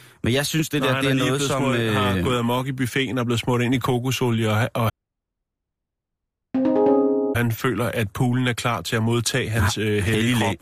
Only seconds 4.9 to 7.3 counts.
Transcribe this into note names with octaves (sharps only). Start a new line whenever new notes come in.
C4
D#4
G#4
C#4